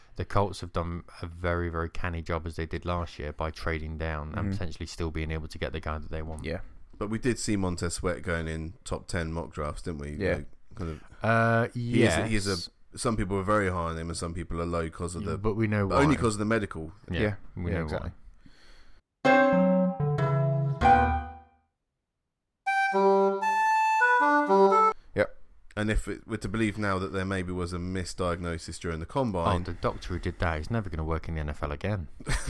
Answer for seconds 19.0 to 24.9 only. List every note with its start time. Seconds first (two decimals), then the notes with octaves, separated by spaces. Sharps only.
19.25 C4 C5 C#5
19.53 F#3
20.00 D3
20.18 C#3 E3
20.81 D#2 A#2 B3 G5
22.67 G5
22.93 G3
23.42 A5
24.01 B4
24.21 D4
24.48 G3
24.71 A4